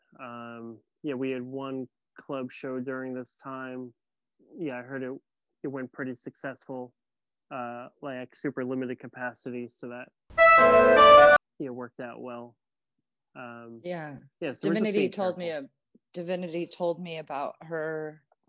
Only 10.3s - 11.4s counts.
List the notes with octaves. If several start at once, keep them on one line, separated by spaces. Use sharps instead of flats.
E5
A2 E3 B3 C5
C5
D5
F#5